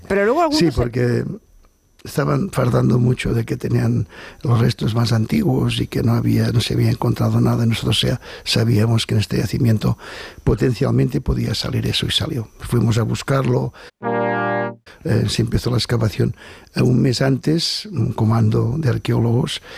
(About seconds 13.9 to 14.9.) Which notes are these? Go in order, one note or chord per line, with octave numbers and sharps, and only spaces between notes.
A#2 G3 A#3 D4